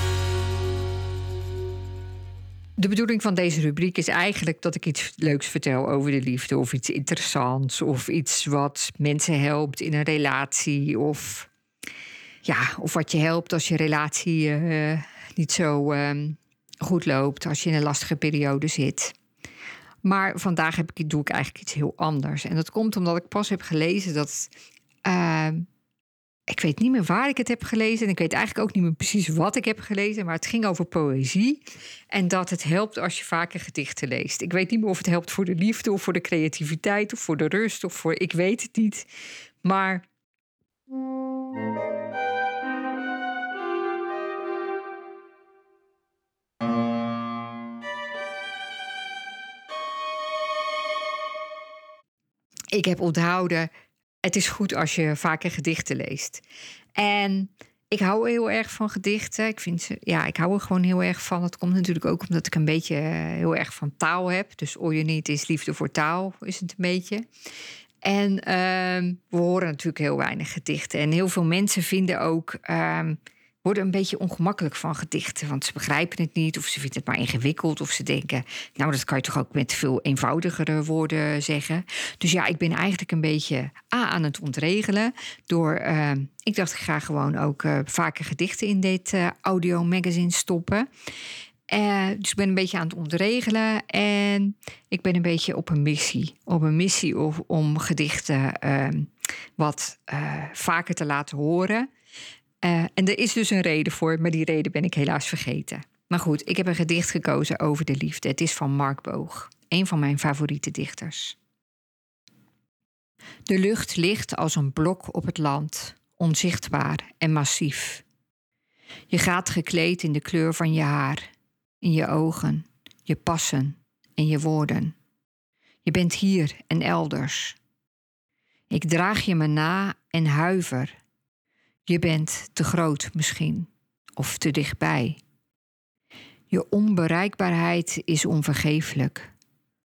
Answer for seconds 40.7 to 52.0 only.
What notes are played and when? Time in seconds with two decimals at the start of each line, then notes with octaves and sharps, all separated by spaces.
40.90 C4
41.54 A2 A3 C5 A#5
41.75 G#4 C5 D5 D#5
42.13 B4 G5
42.62 C4 D#4
42.96 F#5
43.54 F4 G4
44.05 G4 D#5
44.41 F4 G4
46.61 A#2
47.82 D5 B5
48.15 G5
49.69 D#5 C#6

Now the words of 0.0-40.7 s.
De bedoeling van deze rubriek is eigenlijk dat ik iets leuks vertel over de liefde, of iets interessants, of iets wat mensen helpt in een relatie, of, ja, of wat je helpt als je relatie uh, niet zo uh, goed loopt, als je in een lastige periode zit. Maar vandaag heb ik, doe ik eigenlijk iets heel anders. En dat komt omdat ik pas heb gelezen dat uh, ik weet niet meer waar ik het heb gelezen. En ik weet eigenlijk ook niet meer precies wat ik heb gelezen. Maar het ging over poëzie. En dat het helpt als je vaker gedichten leest. Ik weet niet meer of het helpt voor de liefde of voor de creativiteit of voor de rust of voor. Ik weet het niet. Maar